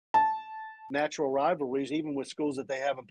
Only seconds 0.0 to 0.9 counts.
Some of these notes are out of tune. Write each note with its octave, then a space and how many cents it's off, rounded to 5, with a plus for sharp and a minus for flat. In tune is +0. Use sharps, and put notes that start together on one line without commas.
A5 -10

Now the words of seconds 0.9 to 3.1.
natural rivalries, even with schools that they haven't